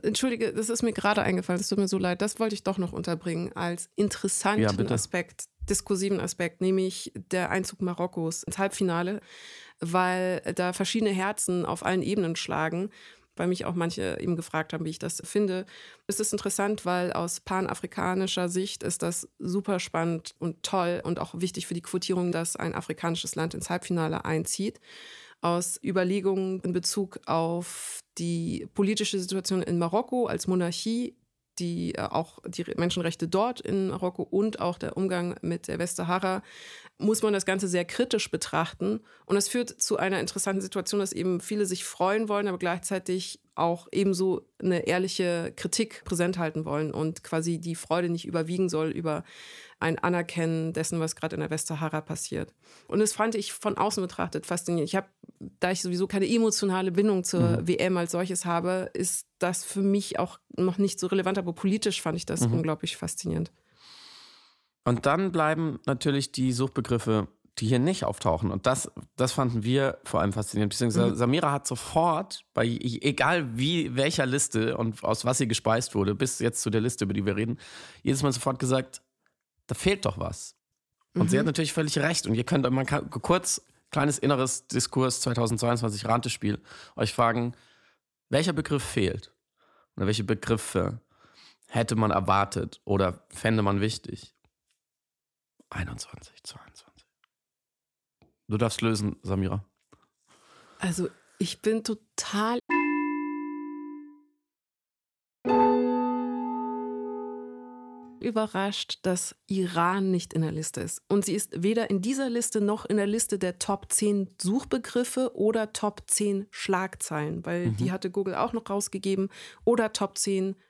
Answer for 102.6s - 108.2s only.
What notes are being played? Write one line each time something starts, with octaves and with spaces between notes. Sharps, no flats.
D4 F4 B5 A6 C7 E7
B3 G#4 A5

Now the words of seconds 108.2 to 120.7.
überrascht, dass Iran nicht in der Liste ist. Und sie ist weder in dieser Liste noch in der Liste der Top 10 Suchbegriffe oder Top 10 Schlagzeilen, weil mhm. die hatte Google auch noch rausgegeben, oder Top 10